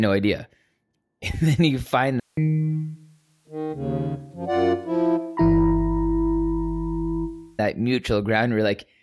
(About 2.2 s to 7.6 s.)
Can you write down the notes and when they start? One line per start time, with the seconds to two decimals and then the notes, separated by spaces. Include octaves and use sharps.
2.37 D#3
3.48 D#3
3.73 D#2 C#3
4.33 F#2 F3
4.47 F#2 F4 D5 F#5
4.85 F3 E4
5.37 G1 E3 E4 A#5 B5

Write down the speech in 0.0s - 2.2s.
no idea. And then you find